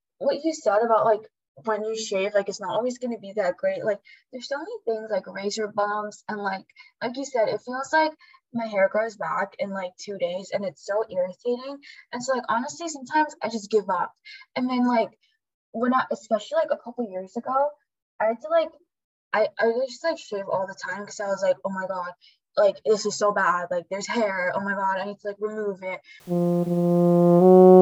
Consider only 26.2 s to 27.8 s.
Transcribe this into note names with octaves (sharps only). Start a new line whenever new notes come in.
F3
F3
F#3